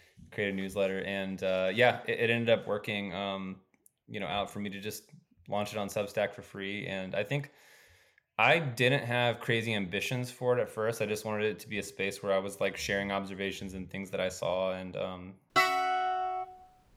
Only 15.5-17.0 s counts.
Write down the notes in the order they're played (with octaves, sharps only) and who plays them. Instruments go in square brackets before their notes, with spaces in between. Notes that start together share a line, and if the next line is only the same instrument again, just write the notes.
[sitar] F#4 E5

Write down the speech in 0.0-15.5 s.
create a newsletter?" And uh, yeah, it, it, ended up working. Um, you know, out for me to just launch it on Substack for free, and I think I didn't have crazy ambitions for it at first. I just wanted it to be a space where I was like sharing observations and things that I saw, and um,